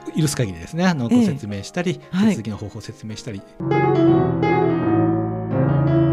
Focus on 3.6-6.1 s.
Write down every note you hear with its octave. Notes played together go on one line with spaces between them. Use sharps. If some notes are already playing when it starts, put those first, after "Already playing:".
Already playing: F#1 F#2 E3
G#4
F#4
E4
E1 E2 C3 F#4
G#4
F#4
E4
D#4
A1 A2 F#3
F#1 E2 C#3 C4
D#4
E4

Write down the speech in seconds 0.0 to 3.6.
許す限りですねあのご説明したり、えー、手続きの方法を説明したり、